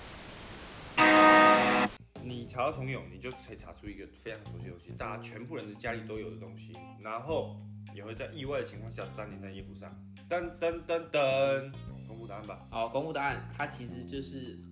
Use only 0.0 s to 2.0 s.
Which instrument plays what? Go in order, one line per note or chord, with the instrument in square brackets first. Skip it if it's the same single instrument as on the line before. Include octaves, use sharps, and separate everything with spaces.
[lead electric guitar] G#2 B2 [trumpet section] D#4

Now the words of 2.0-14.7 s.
你查到虫蛹，你就可以查出一个非常熟悉的东西，大家全部人的家里都有的东西，然后也会在意外的情况下粘连在衣服上。噔噔噔噔，公布答案吧。好，公布答案，它其实就是